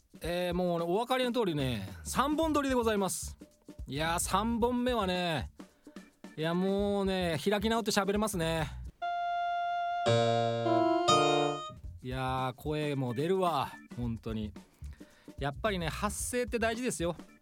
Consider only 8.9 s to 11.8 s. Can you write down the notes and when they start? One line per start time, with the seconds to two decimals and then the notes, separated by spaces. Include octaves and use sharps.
9.02 F5
10.06 A#2
10.66 E4 F4
11.08 D3 A#4 D#5